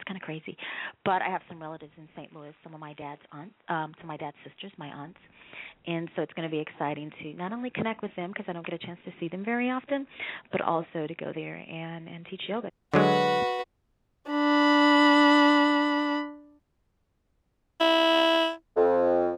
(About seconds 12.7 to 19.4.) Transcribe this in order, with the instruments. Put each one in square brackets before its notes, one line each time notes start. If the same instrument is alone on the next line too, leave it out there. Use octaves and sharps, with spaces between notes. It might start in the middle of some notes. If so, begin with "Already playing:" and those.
[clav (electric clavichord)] D3 F#3 G#3 [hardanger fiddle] F#4 B4
[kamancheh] D4 B5
[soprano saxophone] E4
[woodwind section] F2